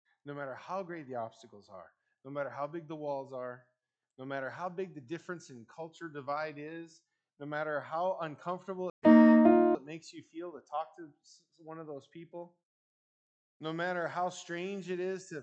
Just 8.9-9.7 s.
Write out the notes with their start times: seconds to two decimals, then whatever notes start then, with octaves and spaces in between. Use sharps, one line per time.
9.04 A#3 D#4
9.45 F4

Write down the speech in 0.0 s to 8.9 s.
No matter how great the obstacles are, no matter how big the walls are, no matter how big the difference in culture divide is, no matter how uncomfortable